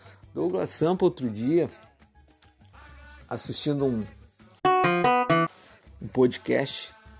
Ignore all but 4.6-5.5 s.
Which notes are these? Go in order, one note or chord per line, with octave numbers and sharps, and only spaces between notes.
F#4
F3
B3
E3